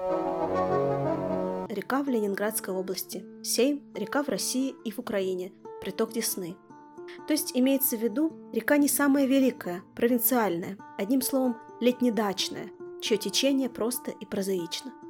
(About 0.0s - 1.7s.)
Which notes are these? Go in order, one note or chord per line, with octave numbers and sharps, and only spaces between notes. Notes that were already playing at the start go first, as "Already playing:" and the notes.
Already playing: F#3
E3 D#4
C#4
F#2 D#4
F#4
C#3 F#4
G#4
F#2 D#4
E4
F#3 D#4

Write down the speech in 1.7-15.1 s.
река в Ленинградской области, Сейм– река в России и в Украине, приток Десны. То есть имеется в виду река не самая великая, провинциальная, одним словом, летнедачная, чье течение просто и прозаично.